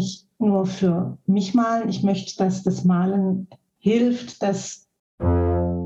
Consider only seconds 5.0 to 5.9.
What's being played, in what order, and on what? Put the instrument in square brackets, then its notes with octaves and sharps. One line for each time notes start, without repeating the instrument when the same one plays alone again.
[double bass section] F2